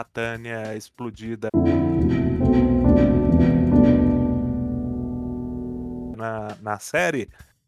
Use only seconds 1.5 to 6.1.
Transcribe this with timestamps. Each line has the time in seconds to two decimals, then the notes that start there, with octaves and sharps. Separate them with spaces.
1.54 F2 D3 F3 C4 E4
1.97 E1 D2 C3
2.40 B1 B2 A3 C4
2.84 E1 D2 C3 D4
3.28 E1 E2 C3 F3 B3
3.72 C2 B2 A3 D4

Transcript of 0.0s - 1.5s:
Tânia explodida